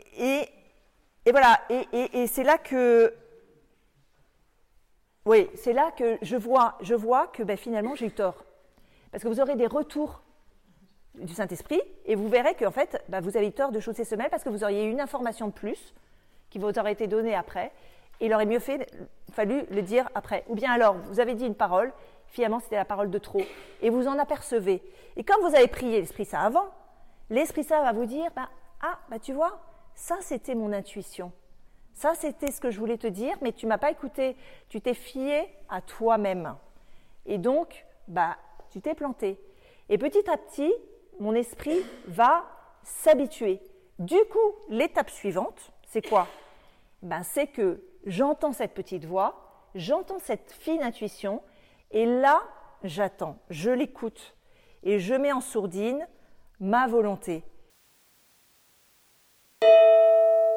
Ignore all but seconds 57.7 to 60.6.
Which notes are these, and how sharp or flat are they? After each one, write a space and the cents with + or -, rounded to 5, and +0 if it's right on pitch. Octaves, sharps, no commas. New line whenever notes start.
A4 +10 E5 +0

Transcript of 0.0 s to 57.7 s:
et, et voilà, et, et, et c'est là que, oui, c'est là que je vois, je vois que ben, finalement j'ai eu tort. Parce que vous aurez des retours du Saint-Esprit, et vous verrez qu'en fait, bah, vous avez tort de chausser mail parce que vous auriez une information de plus qui vous aurait été donnée après, et il aurait mieux fait, fallu le dire après. Ou bien alors, vous avez dit une parole, finalement c'était la parole de trop, et vous en apercevez. Et comme vous avez prié l'Esprit Saint avant, l'Esprit Saint va vous dire, bah, ah, bah tu vois, ça c'était mon intuition. Ça c'était ce que je voulais te dire, mais tu m'as pas écouté. Tu t'es fié à toi-même. Et donc, bah, tu t'es planté. Et petit à petit, mon esprit va s'habituer. Du coup, l'étape suivante, c'est quoi? Ben, C'est que j'entends cette petite voix, j'entends cette fine intuition, et là, j'attends, je l'écoute, et je mets en sourdine ma volonté.